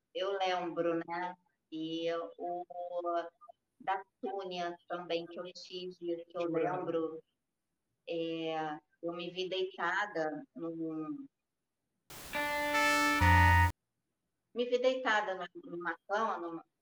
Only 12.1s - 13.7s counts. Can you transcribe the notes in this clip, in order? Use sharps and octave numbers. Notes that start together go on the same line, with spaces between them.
D4
A4
F2 B3 A#5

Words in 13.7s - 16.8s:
me vi deitada numa cama, numa